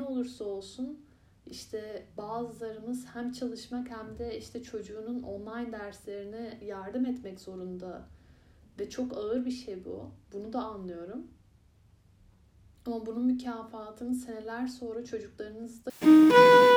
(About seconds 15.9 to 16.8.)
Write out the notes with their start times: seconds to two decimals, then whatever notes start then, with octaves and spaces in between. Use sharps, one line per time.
16.03 D#4
16.34 B4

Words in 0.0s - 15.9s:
olursa olsun işte bazılarımız hem çalışmak hem de işte çocuğunun online derslerine yardım etmek zorunda ve çok ağır bir şey bu. Bunu da anlıyorum. Ama bunun mükafatını seneler sonra çocuklarınızda